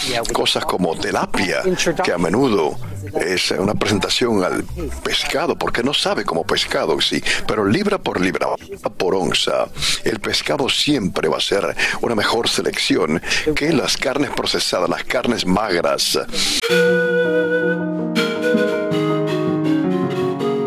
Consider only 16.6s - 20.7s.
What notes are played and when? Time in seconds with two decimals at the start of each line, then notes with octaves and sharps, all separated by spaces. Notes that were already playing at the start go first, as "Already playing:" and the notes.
16.63 A#4
16.69 F3 B4
16.87 F3
17.06 F3
17.25 D#4
17.43 D#4
17.61 F3
17.79 D#4
17.99 A#3
18.16 G#3 A#4
18.36 D#4
18.42 B4
18.54 G#3 B4
18.66 A#4
18.72 D#4
18.91 D#3 G#4
19.10 D#4
19.28 D#4 F#4
19.47 D#3
19.65 C#4 D#4
19.84 F#3
19.90 F4
20.03 C#3
20.10 G#4
20.15 F#4
20.21 C#3
20.39 A#3 G#4